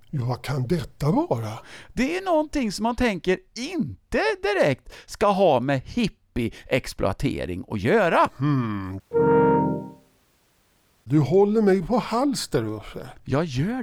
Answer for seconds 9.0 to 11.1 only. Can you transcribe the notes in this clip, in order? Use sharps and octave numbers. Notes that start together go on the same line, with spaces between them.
F2 C3 D#3 G3 A#4